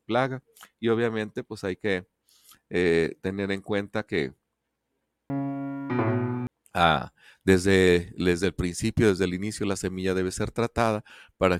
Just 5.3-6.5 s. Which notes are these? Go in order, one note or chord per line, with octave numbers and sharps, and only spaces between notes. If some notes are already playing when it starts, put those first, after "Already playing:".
Already playing: C#3
B2
A2
B2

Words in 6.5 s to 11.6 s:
Desde, desde el principio, desde el inicio, la semilla debe ser tratada para